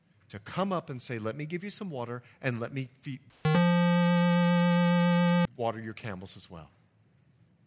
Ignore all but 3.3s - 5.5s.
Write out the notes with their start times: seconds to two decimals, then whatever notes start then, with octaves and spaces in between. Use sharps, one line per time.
3.45 D#3
3.55 F3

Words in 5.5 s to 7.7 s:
water your camels as well?